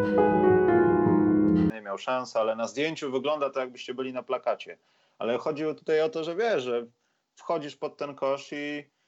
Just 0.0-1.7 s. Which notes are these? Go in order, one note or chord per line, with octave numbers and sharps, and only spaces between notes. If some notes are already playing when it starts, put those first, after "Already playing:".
Already playing: G#2 B4
F#3
G#4
F#3
F#4
G#2
A#3 F4
G#2
G#2
G#2
F2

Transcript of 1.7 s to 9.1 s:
nie miał szans, ale na zdjęciu wygląda to jakbyście byli na plakacie. Ale chodziło tutaj o to, że wiesz, że wchodzisz pod ten kosz i